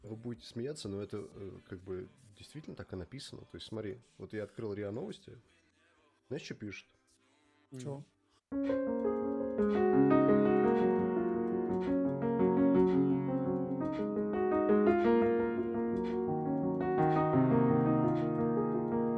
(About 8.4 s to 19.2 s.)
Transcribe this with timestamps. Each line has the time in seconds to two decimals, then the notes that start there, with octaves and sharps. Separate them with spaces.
8.52 C#4
8.69 C5
8.87 A#3
9.04 G#4
9.22 C#4
9.40 C5
9.58 G#3
9.75 F#4
9.93 C#3
10.10 D#4
10.28 G#3
10.45 F#4
10.64 A#3
10.81 F#3
10.99 F#3
11.16 F4
11.34 A#3
11.52 F#3
11.69 F#3
11.87 C#4
12.05 C#3
12.22 A#3
12.39 F#3
12.57 C#4
12.75 F#3
12.93 C#3
13.10 C#3
13.28 C4
13.46 F#3
13.63 C#3
13.80 D#4
13.98 G#3
14.16 G#3
14.33 F#4
14.51 D#4
14.69 G#3
14.86 F4
15.05 A#3
15.22 A#3
15.39 A#4
15.57 F4
15.74 A#3
15.92 F#3
16.10 F#4
16.27 D#3
16.45 C#4
16.62 F#3
16.81 F#4
16.98 D#3
17.16 D#4
17.33 C3
17.51 A#3
17.69 D#3
17.86 D#4
18.04 F4
18.21 A#3
18.38 A#3
18.56 G#4
18.74 F4
18.92 A#3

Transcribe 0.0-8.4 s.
Вы будете смеяться, но это э, как бы действительно так и написано. То есть смотри, вот я открыл РИА Новости. Знаешь, что пишут? Что?